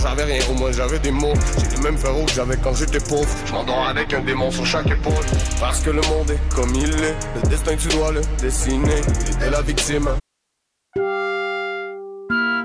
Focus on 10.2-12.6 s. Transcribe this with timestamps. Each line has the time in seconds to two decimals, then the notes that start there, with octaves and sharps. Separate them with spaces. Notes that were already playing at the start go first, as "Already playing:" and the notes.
10.96 G4 F5
12.30 A#3 E4 F6